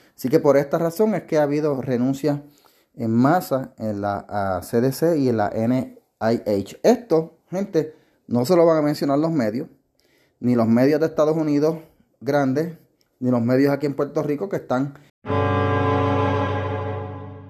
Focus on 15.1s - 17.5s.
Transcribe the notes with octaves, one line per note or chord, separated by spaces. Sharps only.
G2 B2 D3 C#4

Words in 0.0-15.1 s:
Así que por esta razón es que ha habido renuncia en masa en la CDC y en la NIH. Esto, gente, no se lo van a mencionar los medios, ni los medios de Estados Unidos grandes, ni los medios aquí en Puerto Rico que están